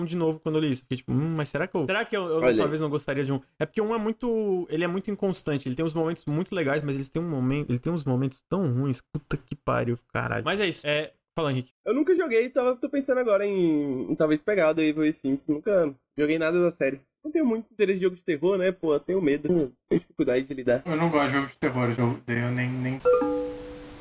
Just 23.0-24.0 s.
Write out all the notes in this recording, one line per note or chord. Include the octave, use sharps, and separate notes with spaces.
B4
A4
D4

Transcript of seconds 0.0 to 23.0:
de novo quando eu li isso. Fiquei tipo, hum, mas será que eu. Será que eu, eu talvez não gostaria de um. É porque um é muito. Ele é muito inconstante. Ele tem uns momentos muito legais, mas eles têm um momento. Ele tem uns momentos tão ruins. Puta que pariu, caralho. Mas é isso. É. Fala, Henrique. Eu nunca joguei, tava, tô pensando agora em, em talvez pegar o The Evil Within. Nunca joguei nada da série. Não tenho muito interesse em jogo de terror, né? Pô, eu tenho medo. Tenho dificuldade de lidar. Eu não gosto de jogo de terror, eu, nem, nem